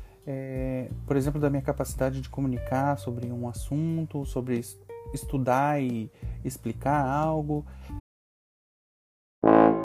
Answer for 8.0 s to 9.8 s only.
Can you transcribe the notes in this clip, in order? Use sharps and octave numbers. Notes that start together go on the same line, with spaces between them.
A1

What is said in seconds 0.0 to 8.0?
é, por exemplo, da minha capacidade de comunicar sobre um assunto, sobre estudar e explicar algo,